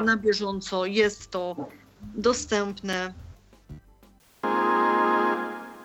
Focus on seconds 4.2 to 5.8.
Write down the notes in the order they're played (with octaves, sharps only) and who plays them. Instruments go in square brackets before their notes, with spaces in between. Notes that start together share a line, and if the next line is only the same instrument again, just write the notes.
[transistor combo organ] G#3 A#3 C4 D#4 F4 G#4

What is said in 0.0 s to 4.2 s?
Na bieżąco, jest to dostępne.